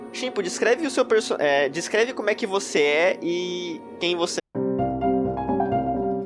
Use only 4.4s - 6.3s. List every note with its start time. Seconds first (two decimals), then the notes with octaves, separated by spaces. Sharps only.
4.55 C3 G3 C4
4.78 C2 F5
5.01 C3 G3 C4 F5
5.24 C2 F5
5.37 G#5
5.48 C3 G3 C#4 G#5
5.60 G5
5.71 C2 F5
5.86 F5
5.94 C3 G3 C#4
6.02 F5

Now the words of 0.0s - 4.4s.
Shimpo, descreve o seu perso é, descreve como é que você é e quem você